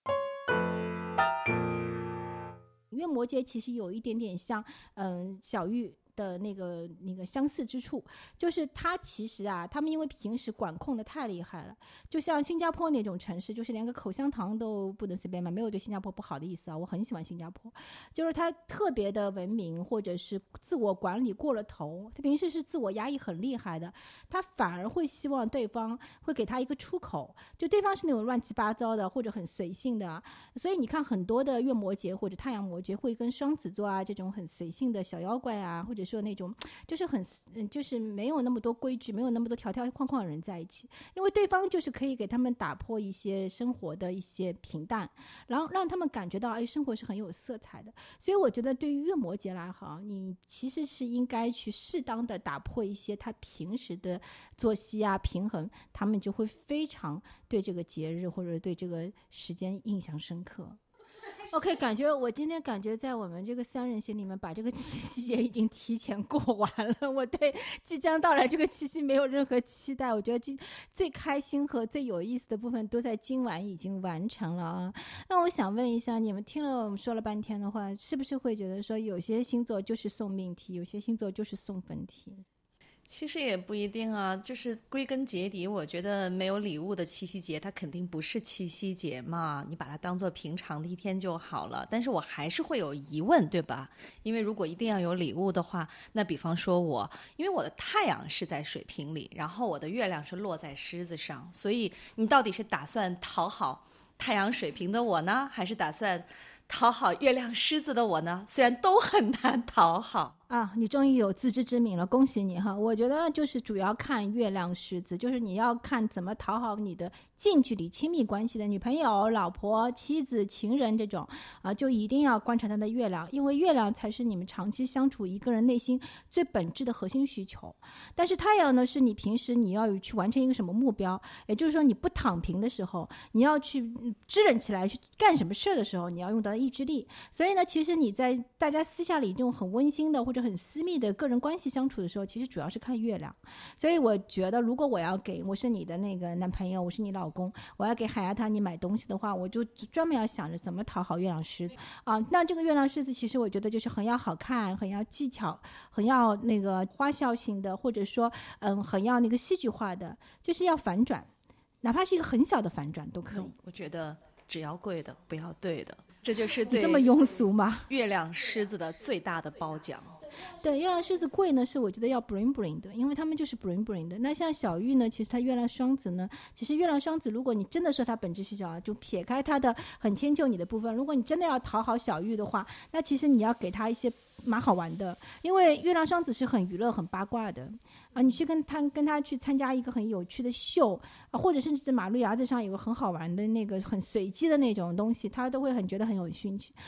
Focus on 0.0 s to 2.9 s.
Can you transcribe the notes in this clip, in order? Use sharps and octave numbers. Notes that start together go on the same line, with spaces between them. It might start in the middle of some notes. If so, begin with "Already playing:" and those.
C#5 C6
F2 A3 B4 F#6
E5 G5 A#5 D#6 F6 A6
F2 A#2 D7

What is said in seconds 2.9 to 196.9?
因为摩羯其实有一点点像，嗯，小玉。的那个那个相似之处，就是它其实啊，他们因为平时管控的太厉害了，就像新加坡那种城市，就是连个口香糖都不能随便买。没有对新加坡不好的意思啊，我很喜欢新加坡，就是它特别的文明，或者是自我管理过了头，他平时是自我压抑很厉害的，他反而会希望对方会给他一个出口，就对方是那种乱七八糟的或者很随性的，所以你看很多的月摩羯或者太阳摩羯会跟双子座啊这种很随性的小妖怪啊，或者说那种就是很嗯就是没有那么多规矩，没有那么多条条框框的人在一起，因为对方就是可以给他们打破一些生活的一些平淡，然后让他们感觉到哎生活是很有色彩的。所以我觉得对于月摩羯来好，你其实是应该去适当的打破一些他平时的作息啊平衡，他们就会非常对这个节日或者对这个时间印象深刻。OK，感觉我今天感觉在我们这个三人行里面，把这个七夕节已经提前过完了。我对即将到来这个七夕没有任何期待。我觉得今最开心和最有意思的部分都在今晚已经完成了啊。那我想问一下，你们听了我们说了半天的话，是不是会觉得说有些星座就是送命题，有些星座就是送分题？其实也不一定啊，就是归根结底，我觉得没有礼物的七夕节，它肯定不是七夕节嘛。你把它当做平常的一天就好了。但是我还是会有疑问，对吧？因为如果一定要有礼物的话，那比方说我，因为我的太阳是在水瓶里，然后我的月亮是落在狮子上，所以你到底是打算讨好太阳水瓶的我呢，还是打算讨好月亮狮子的我呢？虽然都很难讨好。啊，你终于有自知之明了，恭喜你哈！我觉得就是主要看月亮狮子，就是你要看怎么讨好你的近距离亲密关系的女朋友、老婆、妻子、情人这种啊，就一定要观察他的月亮，因为月亮才是你们长期相处一个人内心最本质的核心需求。但是太阳呢，是你平时你要去完成一个什么目标，也就是说你不躺平的时候，你要去支棱起来去干什么事儿的时候，你要用到意志力。所以呢，其实你在大家私下里这种很温馨的或者很私密的个人关系相处的时候，其实主要是看月亮。所以我觉得，如果我要给我是你的那个男朋友，我是你老公，我要给海亚塔你买东西的话，我就专门要想着怎么讨好月亮狮子啊。那这个月亮狮子，其实我觉得就是很要好看，很要技巧，很要那个花哨型的，或者说嗯，很要那个戏剧化的，就是要反转，哪怕是一个很小的反转都可以。我觉得只要贵的，不要对的，这就是对这么庸俗吗？月亮狮子的最大的褒奖。对，月亮狮子贵呢，是我觉得要 bring bring 的，因为他们就是 bring bring 的。那像小玉呢，其实他月亮双子呢，其实月亮双子，如果你真的是他本质需求啊，就撇开他的很迁就你的部分，如果你真的要讨好小玉的话，那其实你要给他一些蛮好玩的，因为月亮双子是很娱乐、很八卦的啊。你去跟他跟他去参加一个很有趣的秀啊，或者甚至是马路牙子上有个很好玩的那个很随机的那种东西，他都会很觉得很有兴趣。